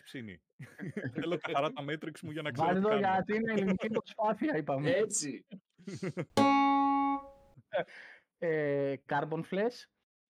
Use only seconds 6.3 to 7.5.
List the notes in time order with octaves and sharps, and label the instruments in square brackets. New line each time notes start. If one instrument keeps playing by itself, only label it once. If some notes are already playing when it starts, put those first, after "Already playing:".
[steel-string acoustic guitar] C#4